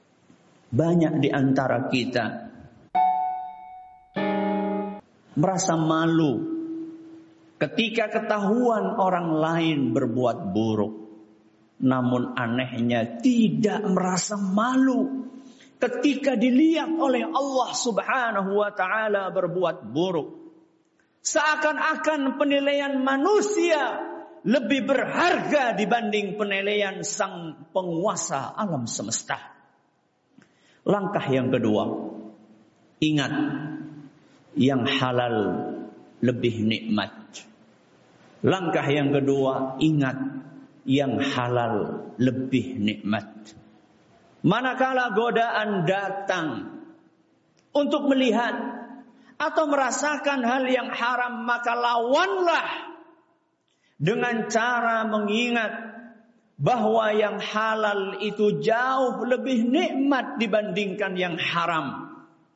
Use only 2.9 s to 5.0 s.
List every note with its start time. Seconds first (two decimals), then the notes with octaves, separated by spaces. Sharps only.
2.95 F#5 A5
4.16 G3 D#4 G#4 D5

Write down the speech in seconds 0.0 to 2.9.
Banyak di antara kita